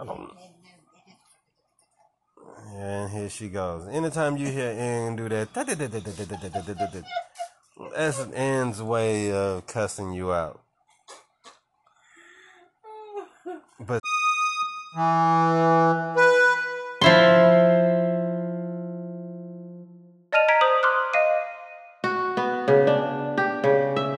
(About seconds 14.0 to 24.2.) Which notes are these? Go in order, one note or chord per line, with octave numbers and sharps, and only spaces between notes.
D#6
E3
B4
F3 E4 C6
D5 D#5 A5 F6 D#7 F7
A#5 G#6 B6 D7
C5 D#6 F#7
C6 D6 D#6 F6 F#6
D#5 F5 D#7
F#4
B3
C#3
D4
G4
C#3
E5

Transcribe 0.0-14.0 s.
don't know. And here she goes. Anytime you hear Ann do that, that's Ann's way of cussing you out. But